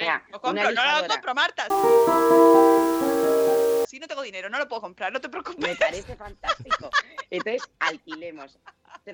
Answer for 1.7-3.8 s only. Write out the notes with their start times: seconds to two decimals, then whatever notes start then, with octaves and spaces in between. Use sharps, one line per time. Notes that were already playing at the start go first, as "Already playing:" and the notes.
Already playing: E4 G4
1.83 A#4
2.07 E4
2.30 E4
2.54 G4
2.77 A#4
3.00 C#4
3.23 D#5
3.47 G4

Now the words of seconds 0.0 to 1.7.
Ya, lo compro, no lo compro, Marta.